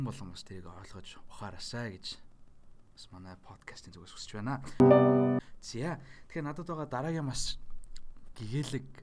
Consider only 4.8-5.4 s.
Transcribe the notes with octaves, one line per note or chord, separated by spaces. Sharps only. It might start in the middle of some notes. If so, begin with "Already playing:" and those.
Already playing: C3 G3 B3
D5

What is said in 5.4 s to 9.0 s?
За тэгэхээр надад байгаа дараагийн бас гэгээлэг